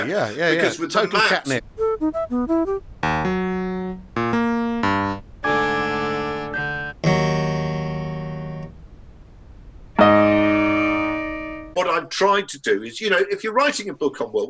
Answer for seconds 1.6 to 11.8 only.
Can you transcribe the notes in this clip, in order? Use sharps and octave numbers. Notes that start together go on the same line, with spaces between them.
A4
D#4
E5
B3
E4
G4
D#2
F#3
A#2
A#3
G2
G#2 D3 A3 D4 A4 G#5 D6 G#6
D3 G6
D#2 F#3
G#2 D#4 D5 D#5